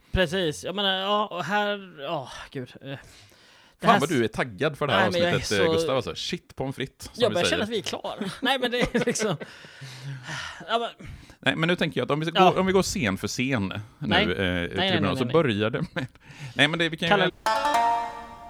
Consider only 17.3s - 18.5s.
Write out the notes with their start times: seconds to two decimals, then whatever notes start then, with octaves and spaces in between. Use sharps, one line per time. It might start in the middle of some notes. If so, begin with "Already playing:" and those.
17.46 A3
17.55 C#4
17.65 D4
17.74 A#3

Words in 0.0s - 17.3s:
precis. Jag menar, ja, och här... Ja, gud. Det Fan vad du är taggad för det här Nej, avsnittet, så- Gustav. Alltså. Shit pommes frites, som Jag börjar känna att vi är klara. Nej, men det är liksom... Ja, men, Nej, men nu tänker jag att om vi, Ja. går, om vi går scen för scen nu, Nej. eh, nej, tribunal, nej, så nej. börjar det med... Nej, men det vi kan Kalle ju...